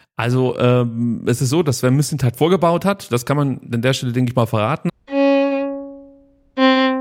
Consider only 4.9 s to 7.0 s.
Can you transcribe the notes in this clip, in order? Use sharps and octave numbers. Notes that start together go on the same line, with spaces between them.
C#4
C4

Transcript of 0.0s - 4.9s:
Also ähm, es ist so, dass Sven Mislintat vorgebaut hat, das kann man an der Stelle, denke ich mal, verraten.